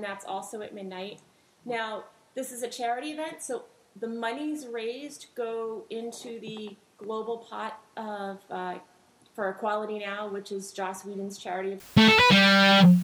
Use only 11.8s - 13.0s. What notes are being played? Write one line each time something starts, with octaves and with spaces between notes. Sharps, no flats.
A3
A4
B4
G3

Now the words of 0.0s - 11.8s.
that's also at midnight. Now, this is a charity event, so the monies raised go into the global pot of uh, for Equality Now, which is Joss Whedon's charity of